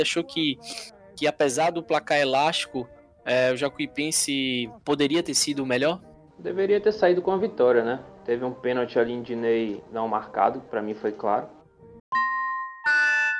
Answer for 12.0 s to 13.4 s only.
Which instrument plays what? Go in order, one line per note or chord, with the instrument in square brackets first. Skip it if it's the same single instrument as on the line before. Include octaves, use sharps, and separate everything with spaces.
[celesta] C6 A#6
[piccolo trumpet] A5 [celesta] F#6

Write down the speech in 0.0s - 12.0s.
Achou que, que apesar do placar elástico, é, o Jacuipense poderia ter sido melhor? Deveria ter saído com a vitória, né? Teve um pênalti ali em Dinei não marcado, para mim foi claro.